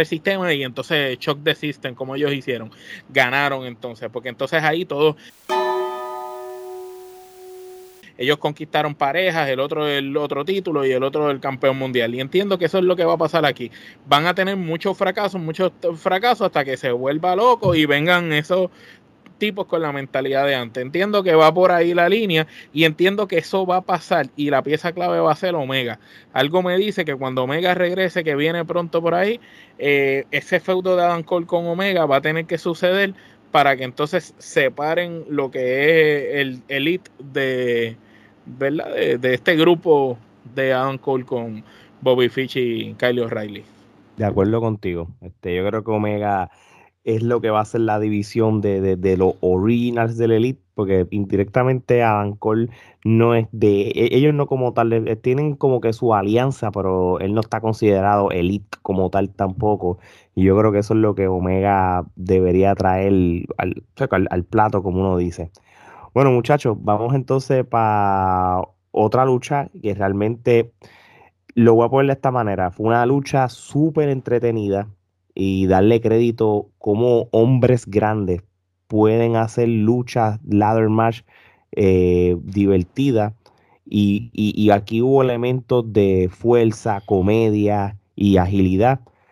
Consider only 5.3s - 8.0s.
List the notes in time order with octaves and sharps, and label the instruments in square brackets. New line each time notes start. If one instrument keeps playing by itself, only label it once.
[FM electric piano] F#4 F#5 [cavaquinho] D#5 A5 B5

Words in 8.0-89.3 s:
ellos conquistaron parejas, el otro el otro título y el otro el campeón mundial y entiendo que eso es lo que va a pasar aquí. Van a tener muchos fracasos, muchos fracasos hasta que se vuelva loco y vengan esos tipos con la mentalidad de antes. Entiendo que va por ahí la línea y entiendo que eso va a pasar y la pieza clave va a ser Omega. Algo me dice que cuando Omega regrese, que viene pronto por ahí, eh, ese feudo de Adam Cole con Omega va a tener que suceder para que entonces separen lo que es el elite de, ¿verdad? de, este grupo de Adam Cole con Bobby Fish y Kyle O'Reilly. De acuerdo contigo. Este, yo creo que Omega es lo que va a ser la división de, de, los originals del Elite, porque indirectamente Adam Cole no es de, e, ellos no como tal, eh, tienen como que su alianza, pero él no está considerado Elite como tal tampoco. Y yo creo que eso es lo que Omega debería traer al, al plato, como uno dice. Bueno, muchachos, vamos entonces para otra lucha que realmente lo voy a poner de esta manera. Fue una lucha súper entretenida y darle crédito como hombres grandes pueden hacer luchas ladder match eh, divertidas y, aquí hubo elementos de fuerza, comedia y agilidad.